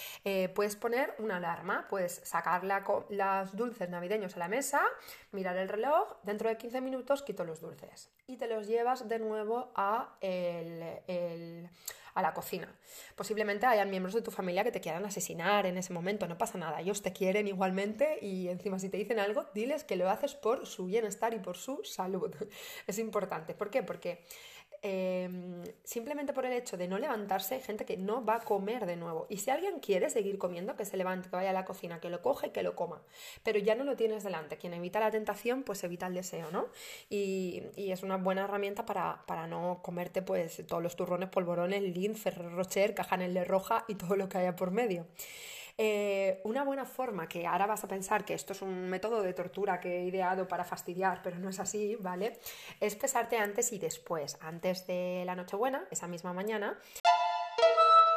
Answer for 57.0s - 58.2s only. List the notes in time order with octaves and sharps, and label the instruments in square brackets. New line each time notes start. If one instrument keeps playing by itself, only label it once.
[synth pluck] F5 A5 B5
A#4 E5
[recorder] E6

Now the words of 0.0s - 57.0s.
eh, puedes poner una alarma, puedes sacar las dulces navideños a la mesa, mirar el reloj, dentro de 15 minutos quito los dulces y te los llevas de nuevo a, a la cocina. Posiblemente hayan miembros de tu familia que te quieran asesinar en ese momento, no pasa nada, ellos te quieren igualmente y encima si te dicen algo, diles que lo haces por su bienestar y por su salud. Es importante. ¿Por qué? Porque Em, simplemente por el hecho de no levantarse hay gente que no va a comer de nuevo. Y si alguien quiere seguir comiendo, que se levante, que vaya a la cocina, que lo coge y que lo coma. Pero ya no lo tienes delante. Quien evita la tentación, pues evita el deseo, ¿no? Y, es una buena herramienta para, para, no comerte pues todos los turrones, polvorones, lince, Ferrero Rocher, de roja y todo lo que haya por medio. Eh, una buena forma, que ahora vas a pensar que esto es un método de tortura que he ideado para fastidiar, pero no es así, ¿vale? Es pesarte antes y después, antes de la Nochebuena, esa misma mañana,